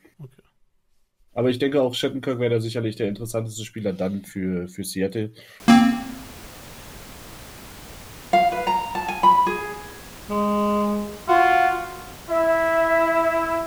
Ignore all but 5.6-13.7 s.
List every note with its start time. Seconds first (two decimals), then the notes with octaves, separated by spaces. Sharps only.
5.68 A#3 C4
8.33 F5
8.52 B4
8.67 A#5
8.95 A5
9.08 G#5
9.23 B5
9.46 G#4
10.30 G#3
11.29 F4 F#4
12.29 E4 E5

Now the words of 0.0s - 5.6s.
Okay. Aber ich denke auch, Shattenkirk wäre da sicherlich der interessanteste Spieler dann für, für Seattle,